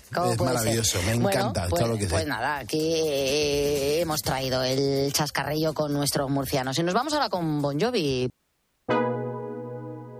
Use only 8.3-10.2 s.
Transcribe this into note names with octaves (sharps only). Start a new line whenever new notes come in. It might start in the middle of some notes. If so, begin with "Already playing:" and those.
B2 A#3 D#4 G#4 B4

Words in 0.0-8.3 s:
¿Cómo Es puede maravilloso, ser? me Bueno, encanta, Pues, claro que sí. pues nada, aquí eh, hemos traído el chascarrillo con nuestros murcianos. Y nos vamos ahora con Bon Jovi.